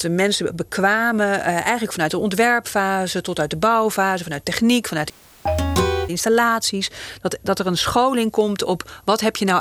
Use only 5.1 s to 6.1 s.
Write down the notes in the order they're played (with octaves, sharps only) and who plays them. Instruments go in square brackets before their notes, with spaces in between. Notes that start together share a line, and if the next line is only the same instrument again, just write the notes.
[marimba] E2 D#5
[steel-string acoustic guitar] C#4
[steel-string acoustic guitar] F#4 G4 B4 [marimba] C6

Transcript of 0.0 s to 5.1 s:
we mensen bekwamen, eh, eigenlijk vanuit de ontwerpfase tot uit de bouwfase, vanuit techniek, vanuit